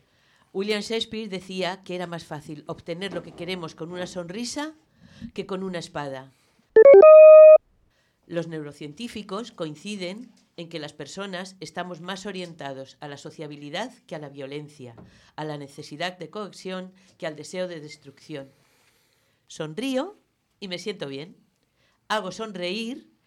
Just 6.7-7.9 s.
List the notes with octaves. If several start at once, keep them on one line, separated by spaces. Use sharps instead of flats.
A4
C#5
G4
D#5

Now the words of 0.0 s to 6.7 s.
William Shakespeare decía que era más fácil obtener lo que queremos con una sonrisa que con una espada.